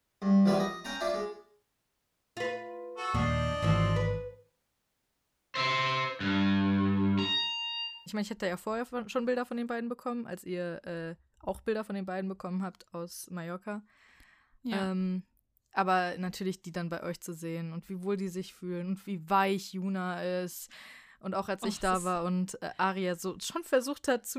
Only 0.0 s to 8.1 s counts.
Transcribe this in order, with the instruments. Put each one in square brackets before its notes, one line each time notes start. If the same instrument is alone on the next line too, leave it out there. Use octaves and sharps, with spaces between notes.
[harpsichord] G2
A#1 E2 G3 B4 E5 G#5
D#5
C#4 G5 G#5 A#5
D4 F4 E5 G#5
G#3
[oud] F4 B4
[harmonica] F#4 A4
[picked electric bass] D#2 A#2 [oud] D#3 F3 [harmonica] D4 D#5
[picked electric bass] G#1 E3 [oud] F3 C4 F#4
[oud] B4
[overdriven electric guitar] C5 E5
G2
A#5